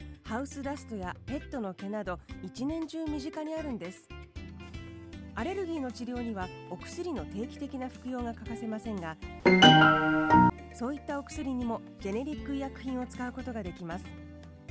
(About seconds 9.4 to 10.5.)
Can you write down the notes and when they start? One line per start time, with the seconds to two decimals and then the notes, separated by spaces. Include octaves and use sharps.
9.46 F#3 C7
9.62 D#3 D#4 G5 G6 F#7
9.81 E6 F6
10.30 B1 A#5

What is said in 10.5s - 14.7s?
そういったお薬にもジェネリック医薬品を使うことができます。